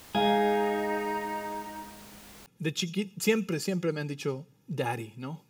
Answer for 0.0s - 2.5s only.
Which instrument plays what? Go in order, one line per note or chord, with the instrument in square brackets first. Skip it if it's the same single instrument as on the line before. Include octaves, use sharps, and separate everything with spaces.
[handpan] G#3 F5 [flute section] D#4 A#5 [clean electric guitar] G#4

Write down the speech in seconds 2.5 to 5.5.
de chiquit siempre, siempre me han dicho daddy, ¿no?